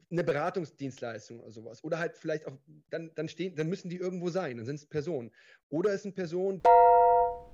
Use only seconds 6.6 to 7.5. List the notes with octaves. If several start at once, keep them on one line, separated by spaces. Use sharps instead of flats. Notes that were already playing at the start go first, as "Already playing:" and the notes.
B4 F5 A#5